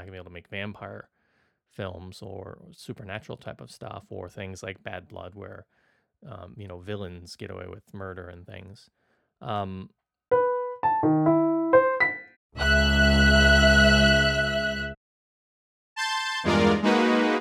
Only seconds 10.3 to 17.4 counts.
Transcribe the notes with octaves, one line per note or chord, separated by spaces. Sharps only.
B4
A5
D#3
E4
C5
B6
C#2 E5 F#6
A5 C6 G6 A6
E2 G2 G#3 F4 A#4 D5
G#3 A#3 D#4 F#4 B4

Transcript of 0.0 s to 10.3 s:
going to be able to make vampire films or supernatural type of stuff or things like Bad Blood where um, you know villains get away with murder and things. Um,